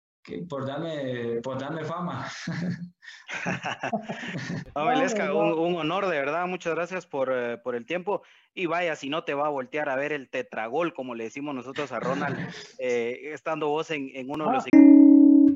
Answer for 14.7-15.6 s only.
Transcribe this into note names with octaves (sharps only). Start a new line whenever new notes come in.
C#4 D#4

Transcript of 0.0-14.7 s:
por darme, por darme fama. un, honor de verdad, muchas gracias por, eh, por, el tiempo. Y vaya, si no te va a voltear a ver el tetragol, como le decimos nosotros a Ronald, eh, estando vos en, en, uno de los ah.